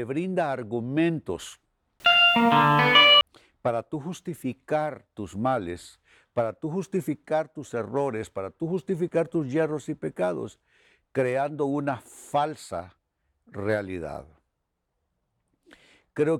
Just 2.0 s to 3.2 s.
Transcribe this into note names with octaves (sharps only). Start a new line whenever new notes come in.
F5
A#3
D3
B3
D5